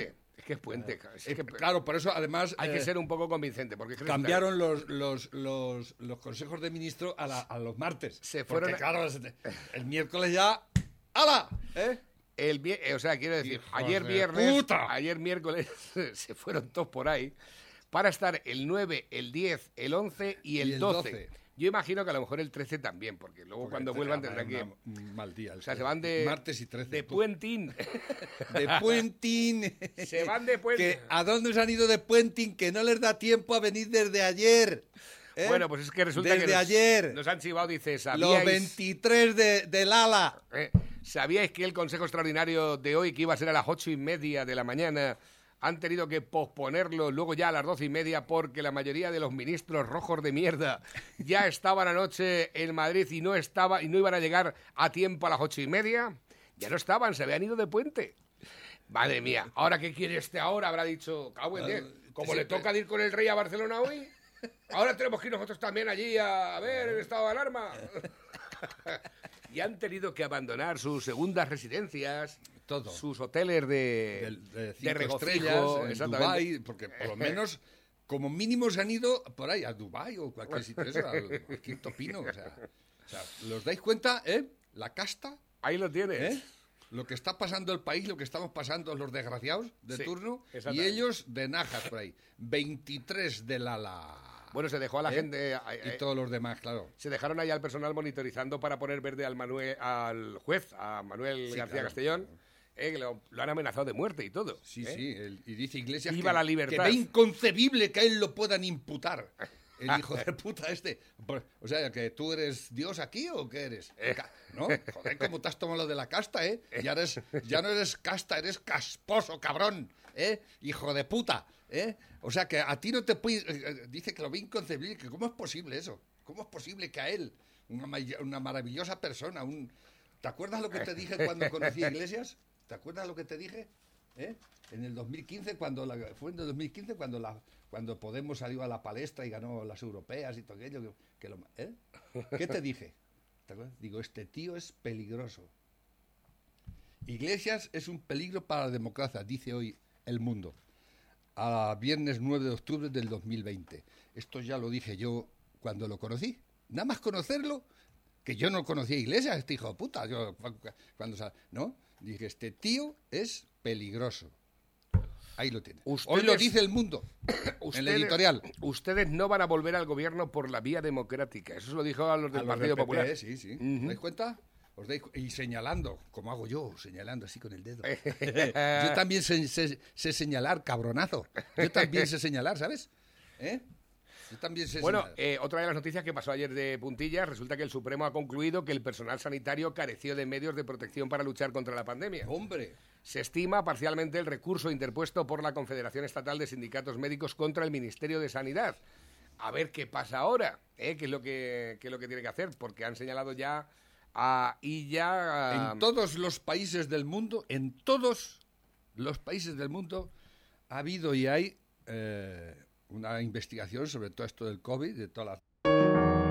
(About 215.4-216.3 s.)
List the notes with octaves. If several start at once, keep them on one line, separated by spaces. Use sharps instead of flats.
D#3 C#5
F#3
E2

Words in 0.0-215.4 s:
¿Eh? Es que es puente. es que- Eh, claro, por eso además hay que eh, ser un poco convincente. Porque es cambiaron los, los, los, los consejos de ministro a, la- a los martes. Se fueron claro, el, el miércoles ya... ¡Hala! ¿Eh? El eh, o sea, quiero decir, ayer de viernes, puta. ayer miércoles se fueron todos por ahí para estar el 9, el 10, el 11 y el, Y el 12. 12. Yo imagino que a lo mejor el 13 también, porque luego Porque cuando vuelvan tendrán que... mal día. el O sea, se van de... Martes y 13. De puentín. De Puentín. Se van de Puentín. ¿A dónde se han ido de Puentín? Que no les da tiempo a venir desde ayer. ¿Eh? Bueno, pues es que resulta Desde que nos, ayer. nos han chivado, dice, Los ¿sabíais, 23 de, del ala. eh, ¿sabíais que el Consejo Extraordinario de hoy, que iba a ser a las ocho y media de la mañana, han tenido que posponerlo luego ya a las doce y media porque la mayoría de los ministros rojos de mierda ya estaban anoche en Madrid y no estaba y no iban a llegar a tiempo a las ocho y media? Ya no estaban, se habían ido de puente. Madre mía, ¿ahora qué quiere este ahora? Habrá dicho, cago en diez. Como le toca ir con el rey a Barcelona hoy, ahora tenemos que ir nosotros también allí a ver el estado de alarma. y han tenido que abandonar sus segundas residencias, Todo. sus hoteles de, de de cinco regocijo, estrellas en. Dubái, porque por lo menos como mínimo se han ido por ahí a Dubái o cualquier sitio de eso, al, al Quinto Pino, o sea, o sea, ¿los dais cuenta, eh? La casta, Ahí lo tienes. ¿eh? Lo que está pasando el país, lo que estamos pasando los desgraciados de Sí, turno y ellos de najas por ahí. 23 de la la. Bueno, se dejó a la ¿eh? gente... eh, eh, y todos los demás, claro. Se dejaron ahí al personal monitorizando para poner verde al Manuel, al juez, a Manuel Sí, García claro, Castellón, claro. eh, lo, lo han amenazado de muerte y todo. Sí, ¿eh? sí, el- y dice Iglesias Viva que, la libertad. que ve inconcebible que a él lo puedan imputar. El hijo de puta este. O sea, que tú eres Dios aquí o qué eres? Ca- ¿No? Joder, cómo te has tomado lo de la casta, ¿eh? Ya, eres, ya no eres casta, eres casposo, cabrón, ¿eh? Hijo de puta, ¿eh? O sea, que a ti no te puede... eh, Dice que lo ve inconcebible, que cómo es posible eso. ¿Cómo es posible que a él, una, una maravillosa persona, un... ¿Te acuerdas lo que te dije cuando conocí a Iglesias? ¿Te acuerdas lo que te dije? ¿Eh? En el 2015, cuando la, fue en el 2015 cuando cuando Podemos salió a la palestra y ganó las europeas y todo aquello. Que, que lo- ¿eh? ¿Qué te dije? Digo, este tío es peligroso. Iglesias es un peligro para la democracia, dice hoy el mundo. A viernes 9 de octubre del 2020. Esto ya lo dije yo cuando lo conocí. Nada más conocerlo, que yo no conocía Iglesias, este hijo de puta. Cuando, ¿no? Dije, este tío es peligroso. Ahí lo tiene. Hoy Ustedes- lo dice el mundo. en el editorial. Ustedes no van a volver al gobierno por la vía democrática. Eso se lo dijo a los del A los Partido Popular. Sí, sí. Ujú. ¿Os dais cuenta? ¿Os dais cu- y señalando, como hago yo, señalando así con el dedo. yo también sé, sé- sé señalar, cabronazo. Yo también sé señalar, ¿sabes? ¿Eh? Yo también sé Bueno, eh, otra de las noticias que pasó ayer de puntillas, resulta que el Supremo ha concluido que el personal sanitario careció de medios de protección para luchar contra la pandemia. Hombre, Se estima parcialmente el recurso interpuesto por la Confederación Estatal de Sindicatos Médicos contra el Ministerio de Sanidad. A ver qué pasa ahora, ¿eh? qué, es lo que, qué es lo que tiene que hacer, porque han señalado ya a y ya en todos los países del mundo, en todos los países del mundo, ha habido y hay eh, una investigación sobre todo esto del COVID, de todas las